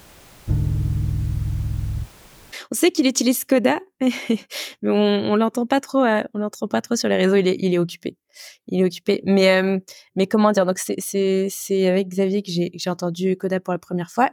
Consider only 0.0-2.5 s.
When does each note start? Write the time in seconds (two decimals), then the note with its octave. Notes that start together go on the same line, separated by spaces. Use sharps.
0.47 E1 C2 G#2 D3